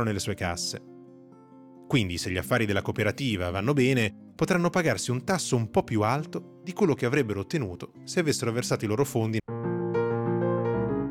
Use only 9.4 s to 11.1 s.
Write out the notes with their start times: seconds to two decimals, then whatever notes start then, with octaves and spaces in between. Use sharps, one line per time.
9.48 A#2
9.64 F3
9.79 A#2
9.94 A#2 A#4
10.10 A#2
10.26 F3
10.41 A#2 C5
10.57 A#2
10.65 A#4
10.73 C2
10.88 C#3 G#4